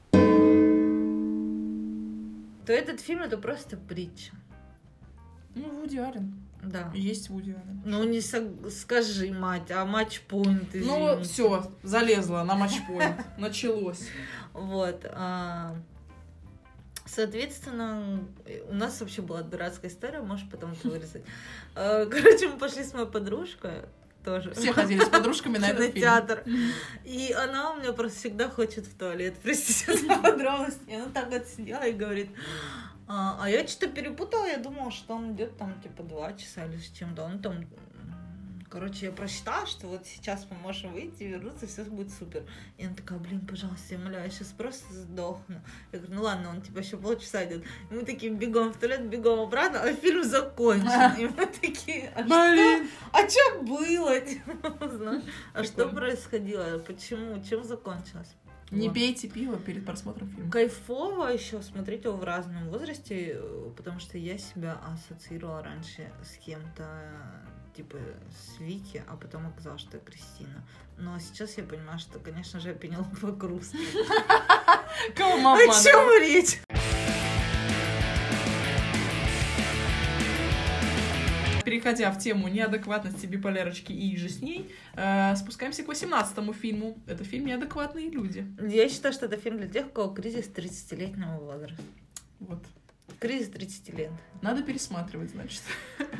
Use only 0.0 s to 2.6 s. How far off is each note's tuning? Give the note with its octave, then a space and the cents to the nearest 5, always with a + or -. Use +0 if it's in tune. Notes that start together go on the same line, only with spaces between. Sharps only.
A3 -20 D#4 +0 B4 +40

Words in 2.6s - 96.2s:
то этот фильм это просто притча. Ну, Вуди Аллен. Да. Есть Вуди Аллен. Ну не сог- скажи, мать, а матчпоинт, Ну, извините. все, залезла на матчпоинт. Началось. Вот. а, Соответственно, у нас вообще была дурацкая история, можешь потом это вырезать. Э, Короче, мы пошли с моей подружкой тоже. Все ходили с подружками на этот кинотеатр. И она у меня просто всегда хочет в туалет. Простите за подробности. И она так вот сидела и говорит, а, а я что-то перепутала, я думала, что он идет там типа два часа или с чем-то. Он там Короче, я прочитала, что вот сейчас мы можем выйти, вернуться, все будет супер. И она такая, блин, пожалуйста, я умоляю, я сейчас просто сдохну. Я говорю, ну ладно, он типа еще полчаса идет. И мы такие бегом в туалет, бегом обратно, а фильм закончен. И мы такие, а Блин. что? А что было? А что происходило? Почему? Чем закончилось? Не Вот. пейте пиво перед просмотром фильма. Кайфово еще смотреть его в разном возрасте, э, потому что я себя ассоциировала раньше с кем-то типа с Вики, а потом оказалось, что я Кристина. Но сейчас я понимаю, что, конечно же, я Пенелопа Круз. О чем речь? Переходя в тему неадекватности биполярочки и же с ней, э, спускаемся к 18 фильму. Это фильм «Неадекватные люди». Я считаю, что это фильм для тех, у кого кризис 30-летнего возраста. Вот. Кризис 30 лет. Надо пересматривать, значит.